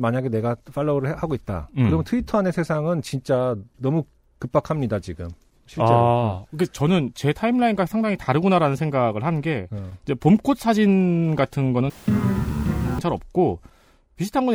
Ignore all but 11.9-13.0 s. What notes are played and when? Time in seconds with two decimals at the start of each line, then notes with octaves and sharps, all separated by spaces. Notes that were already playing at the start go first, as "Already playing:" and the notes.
12.08 G2 B2 G#3
12.23 B2 G3
12.35 E1 A1 D2
12.48 D2
12.66 D2 G#2 D#3 F3
12.81 C#2 B2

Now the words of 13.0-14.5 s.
잘 없고 비슷한 건